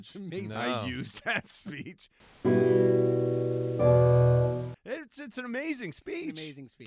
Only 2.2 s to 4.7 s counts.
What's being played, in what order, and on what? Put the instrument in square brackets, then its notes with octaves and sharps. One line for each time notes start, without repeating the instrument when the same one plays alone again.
[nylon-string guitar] B2 G3 E4
[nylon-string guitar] E2 D5 [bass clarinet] B2